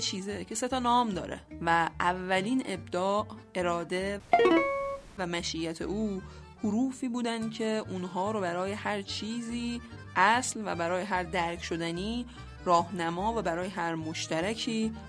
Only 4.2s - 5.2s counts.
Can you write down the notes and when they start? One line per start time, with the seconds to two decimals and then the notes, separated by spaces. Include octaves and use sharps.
4.33 F5
4.39 A#4
4.45 F#4
4.51 E4
4.57 C#5